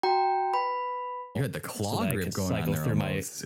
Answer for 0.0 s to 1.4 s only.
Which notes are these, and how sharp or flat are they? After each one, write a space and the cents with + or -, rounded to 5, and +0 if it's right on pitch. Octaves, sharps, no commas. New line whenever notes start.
F#4 +0 G5 +0 A#5 +0
B4 +10 B5 +0